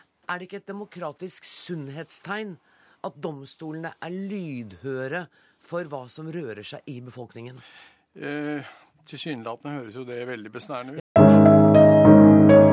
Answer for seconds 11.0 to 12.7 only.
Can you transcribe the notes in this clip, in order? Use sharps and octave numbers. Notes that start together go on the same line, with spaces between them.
G#2 D#3 G#3 C#4 E5
E5
D#5
G#2 D#3 G#3 C#4
C#5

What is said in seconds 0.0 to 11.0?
Er det ikke et demokratisk sunnhetstegn at domstolene er lydhøre for hva som rører seg i befolkningen? Eh, Tilsynelatende høres jo det veldig besnærende ut.